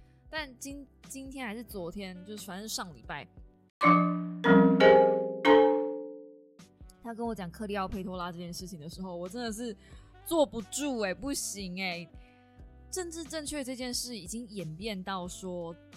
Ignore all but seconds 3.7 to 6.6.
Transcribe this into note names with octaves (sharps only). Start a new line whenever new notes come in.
F3 D4 D5 C6 D6
F3 G3 C4 C#4 A#4
G4 G#4 A#4 C5 D#5 G#5
D4 A4 C5 G#5 A#5 C6